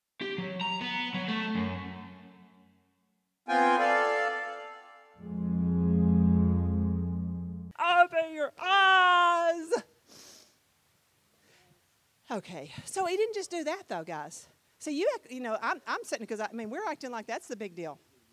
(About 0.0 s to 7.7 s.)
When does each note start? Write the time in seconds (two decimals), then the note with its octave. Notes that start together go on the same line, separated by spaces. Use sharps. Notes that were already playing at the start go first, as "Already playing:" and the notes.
0.22 G4
0.38 F#3
0.61 A#5
0.81 B3
1.14 F#3
1.28 A3
1.55 F#2
3.49 B3 C4 F4 G5 G#5
3.79 A4 D5 F5
5.16 F2 G#3